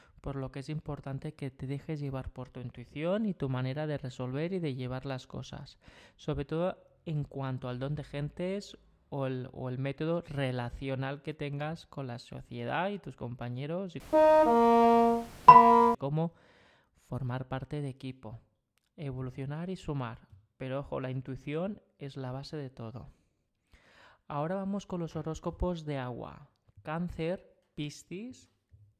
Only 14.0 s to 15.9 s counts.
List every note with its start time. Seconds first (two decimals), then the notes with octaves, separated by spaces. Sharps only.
14.13 D#4
14.46 A#3
15.48 A#3 B5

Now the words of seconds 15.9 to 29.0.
cómo formar parte de equipo, evolucionar y sumar, pero ojo, la intuición es la base de todo. Ahora vamos con los horóscopos de agua. Cáncer, Piscis